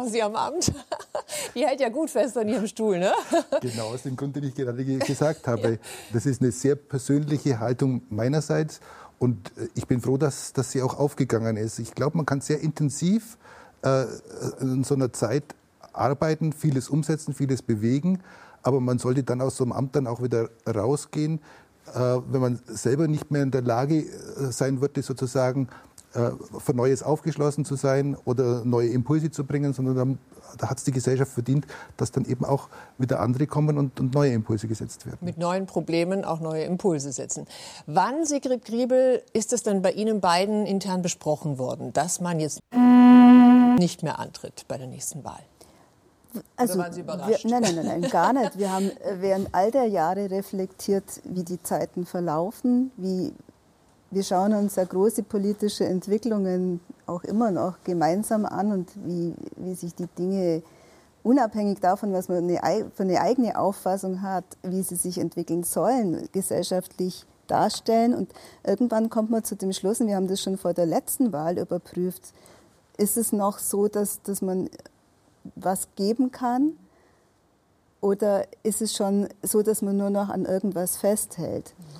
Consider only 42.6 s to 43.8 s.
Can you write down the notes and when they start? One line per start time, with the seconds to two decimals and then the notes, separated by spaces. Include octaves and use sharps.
42.76 B3